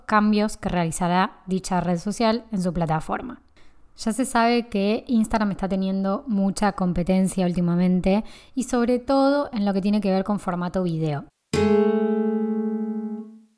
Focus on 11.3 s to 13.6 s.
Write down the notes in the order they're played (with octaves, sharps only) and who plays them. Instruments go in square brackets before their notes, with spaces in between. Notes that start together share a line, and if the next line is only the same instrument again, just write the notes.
[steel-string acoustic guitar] G#3 A3